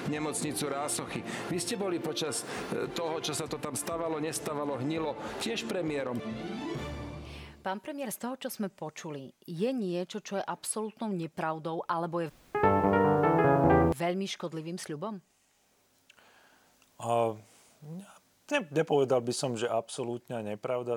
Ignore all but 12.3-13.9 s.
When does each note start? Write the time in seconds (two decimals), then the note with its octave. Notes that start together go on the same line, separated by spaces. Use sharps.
12.55 G#4
12.63 G2 A4
12.84 G2
12.93 A#4
13.04 D3
13.23 E3 A4
13.39 G#4
13.44 C#3
13.64 E2
13.70 G4